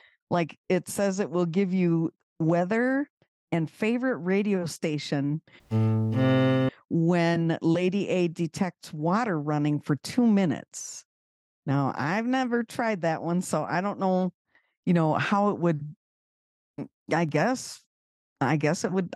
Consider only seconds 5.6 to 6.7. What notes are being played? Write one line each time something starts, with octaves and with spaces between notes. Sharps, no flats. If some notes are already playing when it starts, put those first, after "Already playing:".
A2
C3